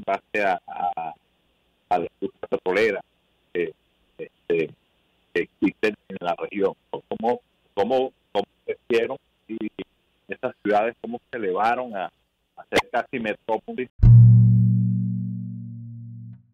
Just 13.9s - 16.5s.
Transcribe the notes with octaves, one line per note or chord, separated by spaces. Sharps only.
A#2 F#3